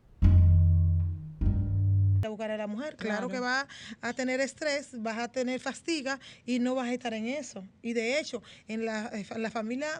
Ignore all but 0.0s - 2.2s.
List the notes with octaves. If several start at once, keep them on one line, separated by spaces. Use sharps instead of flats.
F2 D#3
G2 D#3